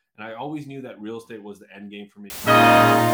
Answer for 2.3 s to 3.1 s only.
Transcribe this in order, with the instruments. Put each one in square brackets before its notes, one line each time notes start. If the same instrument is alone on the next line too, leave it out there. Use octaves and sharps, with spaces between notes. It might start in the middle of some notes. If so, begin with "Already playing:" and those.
[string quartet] A#2 D#4 F4 [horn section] C#3 G#3 D#5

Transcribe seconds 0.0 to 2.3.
And I always knew that real estate was the end game for me.